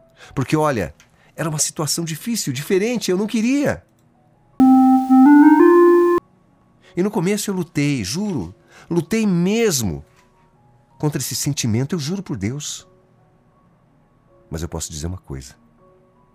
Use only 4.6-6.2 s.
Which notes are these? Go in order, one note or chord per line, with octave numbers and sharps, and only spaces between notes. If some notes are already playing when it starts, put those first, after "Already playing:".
Already playing: C4
C4
D4
D#4
F4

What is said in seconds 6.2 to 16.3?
E no começo eu lutei, juro, lutei mesmo contra esse sentimento, eu juro por Deus. Mas eu posso dizer uma coisa: